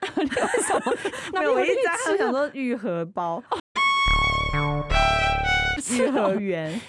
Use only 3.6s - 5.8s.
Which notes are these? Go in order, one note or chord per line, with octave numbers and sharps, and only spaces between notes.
C#6
D1
D3
D1 E5 G5
F#5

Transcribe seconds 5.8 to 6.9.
玉荷圆，